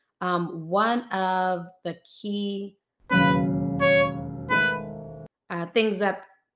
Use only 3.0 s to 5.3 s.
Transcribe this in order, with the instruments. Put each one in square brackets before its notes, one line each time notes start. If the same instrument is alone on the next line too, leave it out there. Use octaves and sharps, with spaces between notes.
[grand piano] E1 D#2 C#3 F#3 C#4 [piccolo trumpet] B4
[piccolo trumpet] C#5
[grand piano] G#2 D#3 A3 D#4 [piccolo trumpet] B4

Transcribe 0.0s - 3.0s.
um, one of the key